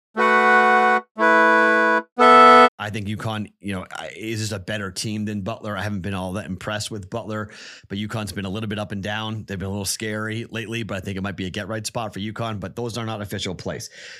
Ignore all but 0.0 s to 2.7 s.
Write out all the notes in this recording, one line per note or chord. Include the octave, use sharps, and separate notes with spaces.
A3 F#4 B4 F#5
A3 E4 B4
B3 A4 E5